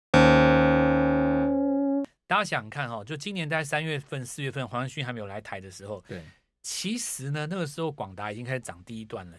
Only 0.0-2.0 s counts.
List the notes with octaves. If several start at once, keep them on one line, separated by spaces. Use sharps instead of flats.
D#2 C#4 C5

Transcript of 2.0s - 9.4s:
大家想想看哈，就今年在三月份、四月份，黄仁勋还没有来台的时候，对，其实呢，那个时候广达已经开始涨第一段了。